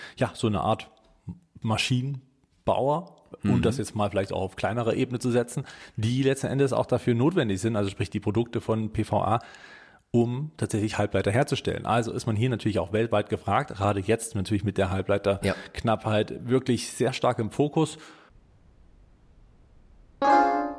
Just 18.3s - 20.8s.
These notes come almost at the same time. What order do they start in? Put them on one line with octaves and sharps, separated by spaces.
C#4 G#4 D4 C5 F4